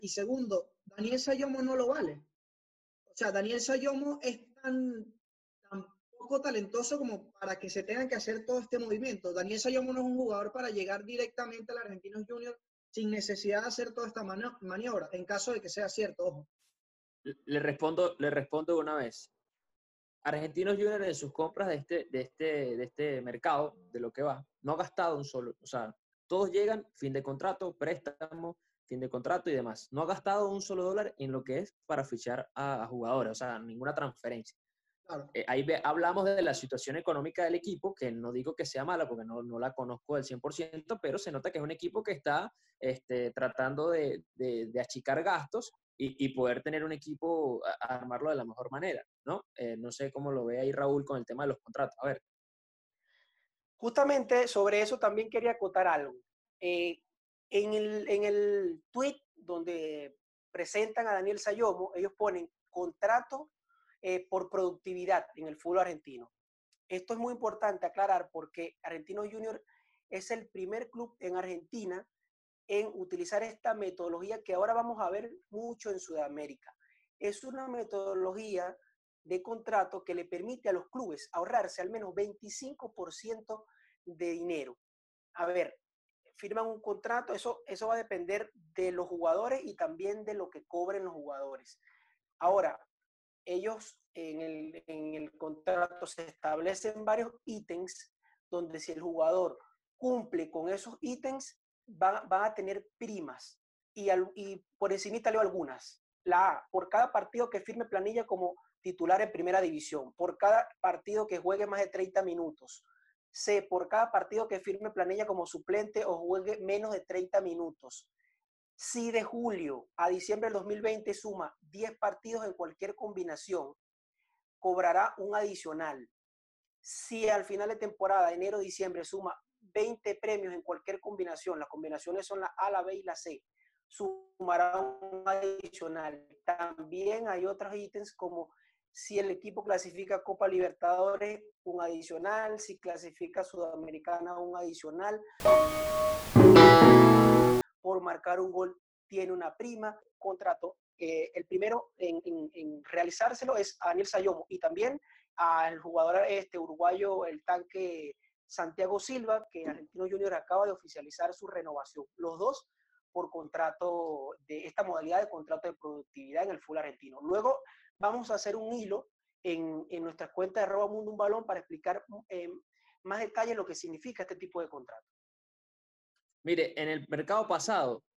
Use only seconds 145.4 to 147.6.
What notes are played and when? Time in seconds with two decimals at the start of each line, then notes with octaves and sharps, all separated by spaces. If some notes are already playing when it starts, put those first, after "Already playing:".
145.45 D#5 C#6
146.36 A#2 F#3 G#3 G4
146.56 E3 E4 B5
146.82 B2 A3 A#3